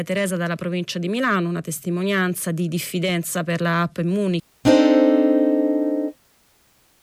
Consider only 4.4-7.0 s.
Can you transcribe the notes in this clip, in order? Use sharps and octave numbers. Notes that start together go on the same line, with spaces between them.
C4 D4 D#4 A4 C5 D5